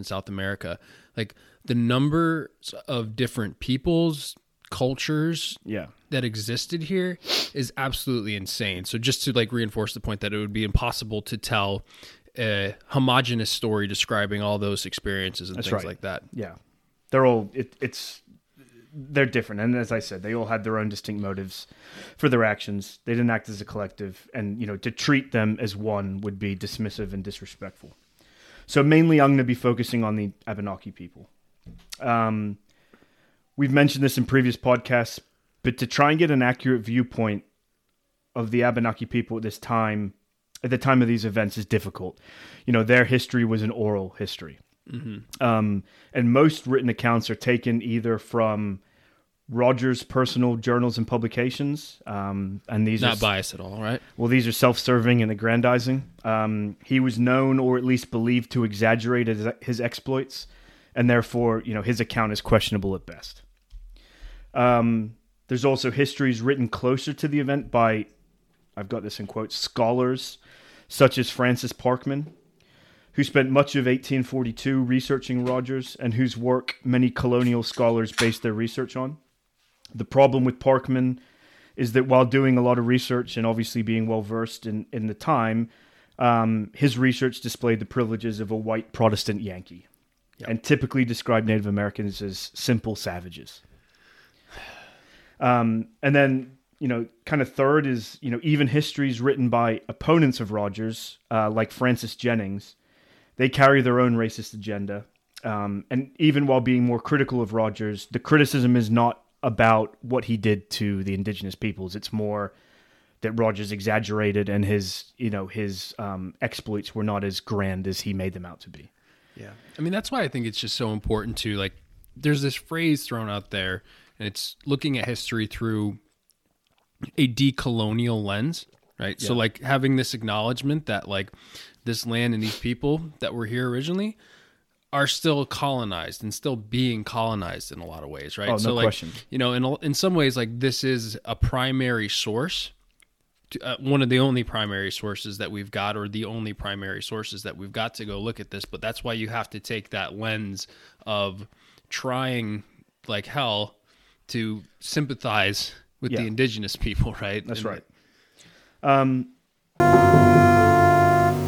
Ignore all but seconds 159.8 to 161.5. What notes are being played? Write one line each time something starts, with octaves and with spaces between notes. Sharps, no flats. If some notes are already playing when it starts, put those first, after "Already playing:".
Already playing: G1 F#2 F4
F#2
G1
G1
D3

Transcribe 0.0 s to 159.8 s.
and South America, like the numbers of different peoples, cultures Yeah. that existed here is absolutely insane. So just to like reinforce the point that it would be impossible to tell a homogenous story describing all those experiences and That's things right. like that. Yeah. They're all it, it's they're different, and as I said, they all had their own distinct motives for their actions. They didn't act as a collective, and you know to treat them as one would be dismissive and disrespectful. So mainly, I'm going to be focusing on the Abenaki people. Um, we've mentioned this in previous podcasts, but to try and get an accurate viewpoint of the Abenaki people at this time, at the time of these events, is difficult. You know, their history was an oral history. Um, and most written accounts are taken either from Rogers' personal journals and publications, um, and these Not are biased at all, right? well, these are self-serving and aggrandizing. Um, he was known, or at least believed, to exaggerate his, his exploits, and therefore, you know, his account is questionable at best. Um, there's also histories written closer to the event by, I've got this in quotes, scholars such as Francis Parkman, who spent much of 1842 researching Rogers and whose work many colonial scholars based their research on. The problem with Parkman is that while doing a lot of research and obviously being well versed in, in the time, um, his research displayed the privileges of a white Protestant Yankee and typically described Native Americans as simple savages. Um, and then, you know, kind of third is, you know, even histories written by opponents of Rogers, uh, like Francis Jennings, they carry their own racist agenda. Um, and even while being more critical of Rogers, the criticism is not about what he did to the indigenous peoples. It's more that Rogers exaggerated and his, you know, his um, exploits were not as grand as he made them out to be. Yeah. I mean, that's why I think it's just so important to like, there's this phrase thrown out there, and it's looking at history through a decolonial lens, right? So, like, having this acknowledgement that, like, this land and these people that were here originally are still colonized and still being colonized in a lot of ways, right? Oh, no so, like, question. you know, in, in some ways, like, this is a primary source to- uh, one of the only primary sources that we've got, or the only primary sources that we've got to go look at this. But that's why you have to take that lens of trying like hell to sympathize with the indigenous people, right? That's And- right. Um,